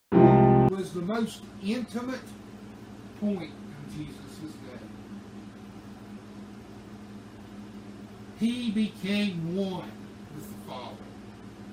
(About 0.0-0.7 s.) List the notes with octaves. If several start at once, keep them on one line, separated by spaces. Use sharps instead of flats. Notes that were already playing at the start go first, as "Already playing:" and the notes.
C2 C3 F3 G#3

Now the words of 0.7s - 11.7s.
was the most intimate point in Jesus' day. He became one with the Father.